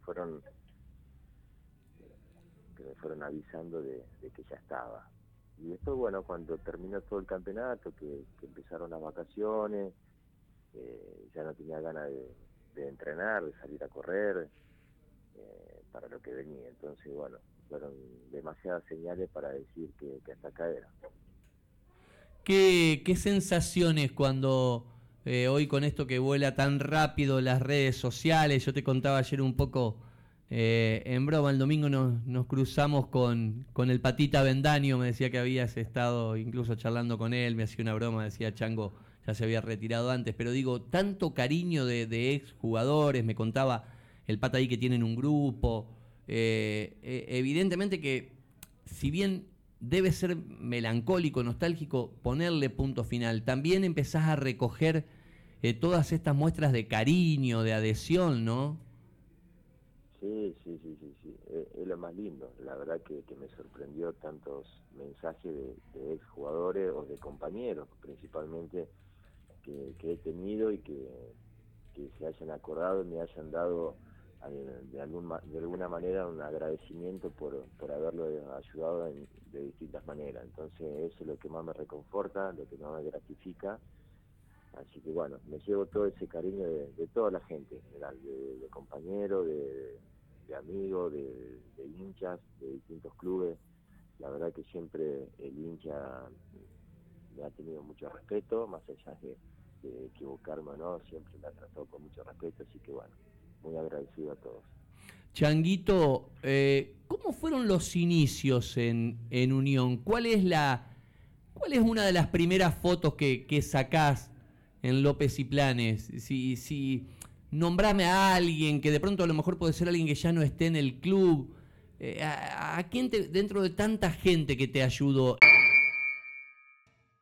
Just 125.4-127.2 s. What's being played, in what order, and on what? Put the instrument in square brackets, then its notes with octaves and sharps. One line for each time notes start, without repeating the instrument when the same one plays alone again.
[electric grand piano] C#7 D7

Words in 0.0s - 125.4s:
fueron que me fueron avisando de, que ya estaba. Y después, bueno, cuando terminó todo el campeonato, que, empezaron las vacaciones, eh, ya no tenía ganas de, entrenar, de salir a correr para lo que venía. Entonces, bueno, fueron demasiadas señales para decir que, hasta acá era. ¿Qué, qué sensaciones cuando eh, hoy con esto que vuela tan rápido las redes sociales, yo te contaba ayer un poco eh, en broma, el domingo nos, nos cruzamos con, con, el Patita Bendaño, me decía que habías estado incluso charlando con él, me hacía una broma, decía Chango, ya se había retirado antes, pero digo, tanto cariño de, de ex jugadores, me contaba el Pata ahí que tienen un grupo, eh, eh, evidentemente que si bien debe ser melancólico, nostálgico, ponerle punto final, también empezás a recoger eh, todas estas muestras de cariño, de adhesión, ¿no? Sí, sí, sí, sí, sí. Es, lo más lindo. La verdad que, me sorprendió tantos mensajes de, de exjugadores o de compañeros, principalmente, que, he tenido y que, que se hayan acordado y me hayan dado de, algún, de alguna manera un agradecimiento por, por haberlo ayudado de distintas maneras. Entonces eso es lo que más me reconforta, lo que más me gratifica. Así que bueno, me llevo todo ese cariño de, toda la gente de, compañeros, de, amigos, de, hinchas, de distintos clubes. La verdad que siempre el hincha me ha tenido mucho respeto, más allá de, equivocarme o no, siempre me ha tratado con mucho respeto, así que bueno, muy agradecido a todos. Changuito, eh, ¿cómo fueron los inicios en, en, Unión? ¿Cuál es la cuál es una de las primeras fotos que, que sacás en López y Planes? Si, si nombrame a alguien que de pronto a lo mejor puede ser alguien que ya no esté en el club. Eh, a, quién dentro de tanta gente que te ayudó